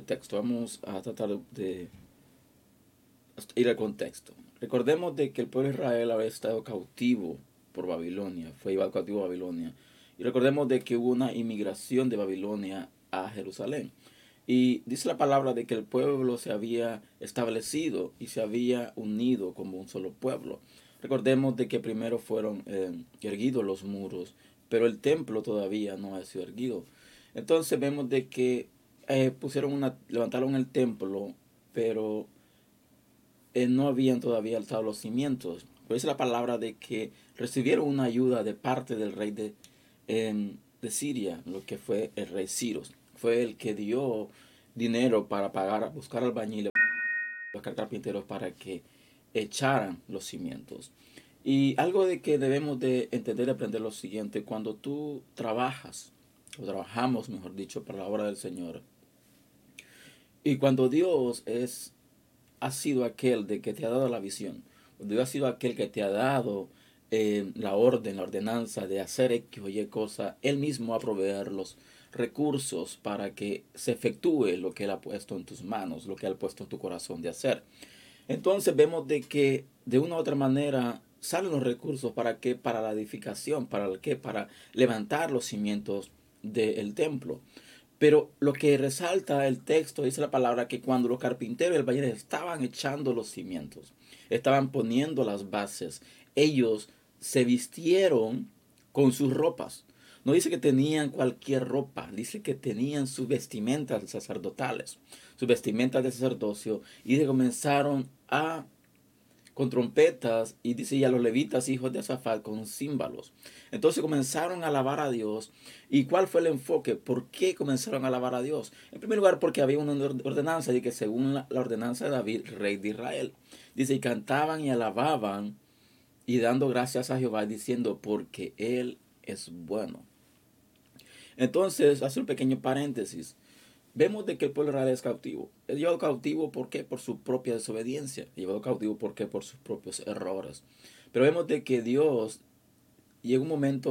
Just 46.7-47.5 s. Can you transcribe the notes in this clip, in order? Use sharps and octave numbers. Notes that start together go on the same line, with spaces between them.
F#6 A#6 D#7